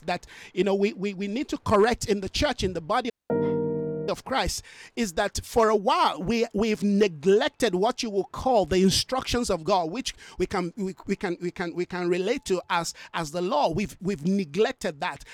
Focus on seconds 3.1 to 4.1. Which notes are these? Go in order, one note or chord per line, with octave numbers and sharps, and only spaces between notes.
G1 G2 D#3 A#4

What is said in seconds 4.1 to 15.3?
of Christ, is that for a while we, we've neglected what you will call the instructions of God, which we can, we, we can, we can, we can relate to as, as the law. We've, we've neglected that.